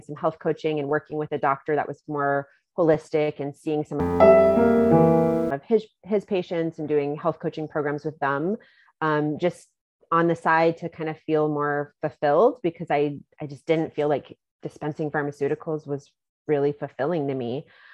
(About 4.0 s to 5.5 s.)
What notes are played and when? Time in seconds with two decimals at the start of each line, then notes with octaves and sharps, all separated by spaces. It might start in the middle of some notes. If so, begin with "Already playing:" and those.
Already playing: F2
4.20 G3 E5
4.56 A#3
4.91 E3